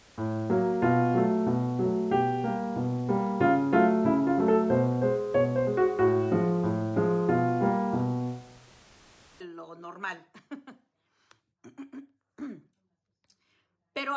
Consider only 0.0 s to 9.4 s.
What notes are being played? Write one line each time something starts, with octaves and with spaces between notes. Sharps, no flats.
A2
F#3 A#3
B2 F4
F#3 A3
B2
F#3 A3
B2 G4
G3 A#3
B2
G3 A#3
C#3 F4
F#3 A3 F4
C#3 E4
F4
F#3 A3
A4
B2 C5
G#3 C5
B2 C#5
C5
G#3
F#4
A2 F#4
F3 G#3
A2
F3 G#3
B2 F4
G3 A#3
B2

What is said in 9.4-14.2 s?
lo normal. pero